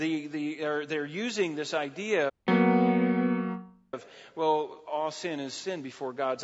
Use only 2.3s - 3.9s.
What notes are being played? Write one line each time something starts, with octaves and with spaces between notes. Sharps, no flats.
F#3 A#3 B3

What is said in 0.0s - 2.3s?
the, the, they're, they're using this idea